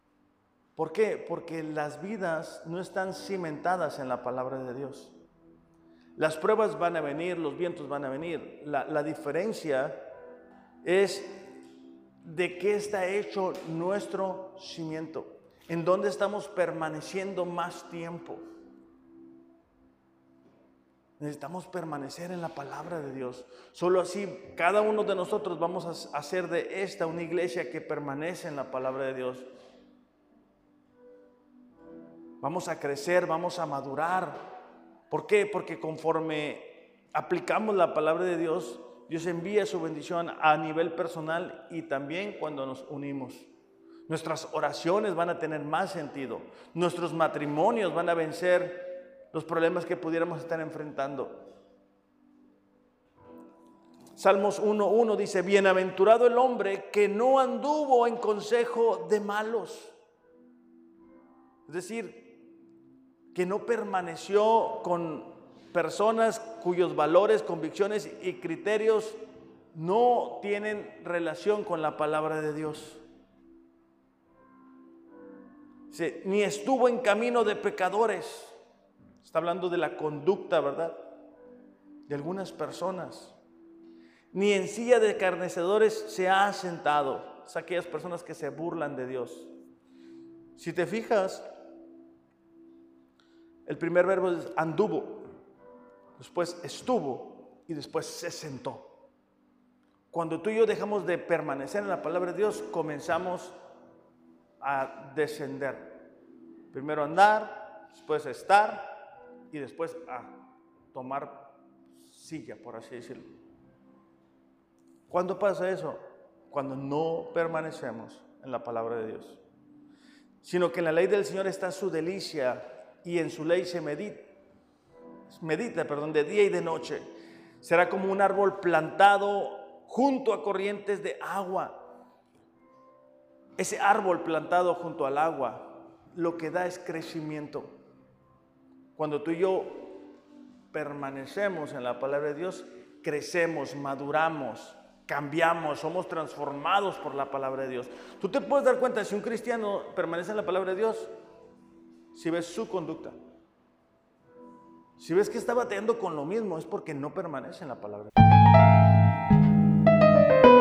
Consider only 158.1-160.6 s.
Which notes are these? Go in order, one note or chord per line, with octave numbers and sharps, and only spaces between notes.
G#2 E3 A3 D4 G5
G#5
A#5
E5
F5
G2 D#3 G#3
E5
D#5
D5
C5
B3 B4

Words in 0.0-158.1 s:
¿Por qué? Porque las vidas no están cimentadas en la palabra de Dios. Las pruebas van a venir, los vientos van a venir. La, diferencia es de qué está hecho nuestro cimiento, en dónde estamos permaneciendo más tiempo. Necesitamos permanecer en la palabra de Dios. Solo así cada uno de nosotros vamos a hacer de esta una iglesia que permanece en la palabra de Dios. Vamos a crecer, vamos a madurar. ¿Por qué? Porque conforme aplicamos la palabra de Dios, Dios envía su bendición a nivel personal y también cuando nos unimos. Nuestras oraciones van a tener más sentido. Nuestros matrimonios van a vencer los problemas que pudiéramos estar enfrentando. Salmos 1.1 dice, bienaventurado el hombre que no anduvo en consejo de malos. Es decir, que no permaneció con personas cuyos valores, convicciones y criterios no tienen relación con la palabra de Dios. ni estuvo en camino de pecadores. Está hablando de la conducta, ¿verdad? De algunas personas. Ni en silla de carnecedores se ha sentado. Es aquellas personas que se burlan de Dios. Si te fijas, el primer verbo es anduvo después estuvo y después se sentó. Cuando tú y yo dejamos de permanecer en la palabra de Dios, comenzamos a descender. Primero andar, después estar y después a tomar silla, por así decirlo. ¿Cuándo pasa eso? Cuando no permanecemos en la palabra de Dios. Sino que en la ley del Señor está su delicia y en su ley se medita perdón, de día y de noche. Será como un árbol plantado junto a corrientes de agua. Ese árbol plantado junto al agua lo que da es crecimiento. Cuando tú y yo permanecemos en la palabra de Dios, crecemos, maduramos, cambiamos, somos transformados por la palabra de Dios. Tú te puedes dar cuenta si un cristiano permanece en la palabra de Dios, si ves su conducta. Si ves que está bateando con lo mismo, es porque no permanece en la palabra